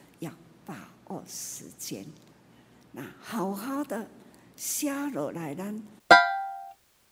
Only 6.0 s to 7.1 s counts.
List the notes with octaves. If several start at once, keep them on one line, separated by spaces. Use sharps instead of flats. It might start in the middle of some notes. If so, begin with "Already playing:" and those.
F5 G5 B5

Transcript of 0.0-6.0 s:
要把握时间，那好好的写落来咱